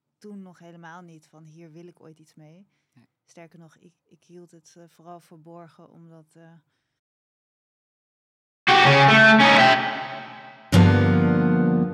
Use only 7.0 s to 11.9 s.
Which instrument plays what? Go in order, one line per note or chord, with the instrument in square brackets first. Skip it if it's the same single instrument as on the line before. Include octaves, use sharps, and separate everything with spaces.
[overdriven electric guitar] F#4 G4
C#3 C#4
A3
C#4 D#4
E5 G5
[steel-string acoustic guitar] G2 D3 F3 A#3 B3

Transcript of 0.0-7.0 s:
toen nog helemaal niet van hier wil ik ooit iets mee. Nee. Sterker nog, ik, ik hield het eh, vooral verborgen omdat eh,